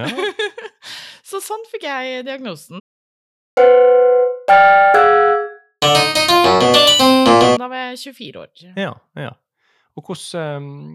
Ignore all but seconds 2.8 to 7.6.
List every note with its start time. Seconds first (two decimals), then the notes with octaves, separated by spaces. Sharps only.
3.57 B4 C5 F#5
4.48 D5 G5 F6 A6
4.94 G#4 F5 F#5 E6 F#6 G#6
5.82 D3
5.95 D#4
6.16 D#4
6.29 F4
6.44 F#2
6.61 B2
6.74 D4
6.87 B5
7.00 C4
7.26 A#2
7.41 B2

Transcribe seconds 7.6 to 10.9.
Da var jeg 24 år. ja. ja. Og hvordan,